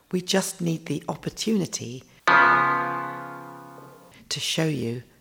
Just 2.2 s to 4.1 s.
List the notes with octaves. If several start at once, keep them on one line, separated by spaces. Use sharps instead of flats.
C#3 F3 B3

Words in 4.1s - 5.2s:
to show you